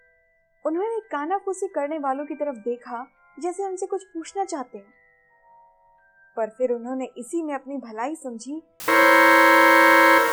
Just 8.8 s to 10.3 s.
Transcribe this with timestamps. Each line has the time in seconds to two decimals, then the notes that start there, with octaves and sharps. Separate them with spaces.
8.88 E4 A#4 C5 C#5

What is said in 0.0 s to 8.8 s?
उन्होंने कानाफूसी करने वालों की तरफ़ देखा, जैसे उनसे कुछ पूछना चाहते हैं। पर फिर उन्होंने इसी में अपनी भलाई समझी